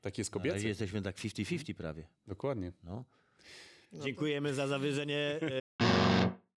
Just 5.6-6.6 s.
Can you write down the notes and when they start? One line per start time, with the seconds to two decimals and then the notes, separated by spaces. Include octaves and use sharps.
5.81 A#2
5.84 F#3
5.87 F#2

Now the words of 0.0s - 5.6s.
Tak jest kobiecy. jesteśmy tak 50-50 prawie. Dokładnie. No. Dziękujemy za zawyżenie